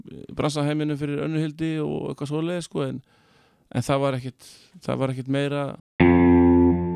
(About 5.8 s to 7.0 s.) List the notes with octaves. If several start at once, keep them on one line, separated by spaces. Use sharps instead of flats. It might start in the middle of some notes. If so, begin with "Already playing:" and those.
F2